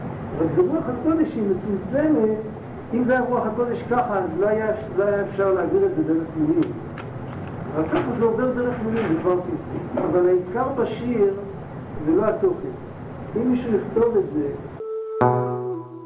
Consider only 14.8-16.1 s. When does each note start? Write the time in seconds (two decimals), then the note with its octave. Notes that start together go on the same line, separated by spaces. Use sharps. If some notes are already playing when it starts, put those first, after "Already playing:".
Already playing: A4
15.21 B2 G#4
15.47 F#4
15.74 E4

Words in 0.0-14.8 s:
רק זה רוח הקודש היא מצומצמת, אם זה היה רוח הקודש ככה, אז לא היה, לא היה אפשר להגיד את זה דרך מילים. אבל ככה זה עובר דרך מילים, זה כבר צמצום. אבל העיקר בשיר זה לא התוכן. אם מישהו יכתוב את זה,